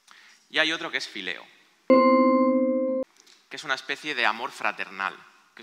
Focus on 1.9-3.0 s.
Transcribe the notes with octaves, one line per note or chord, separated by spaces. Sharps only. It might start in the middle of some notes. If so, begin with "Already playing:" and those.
Already playing: B3 C4 E4 C5
D#4
C4
A#3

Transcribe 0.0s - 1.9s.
Y hay otro que es fileo,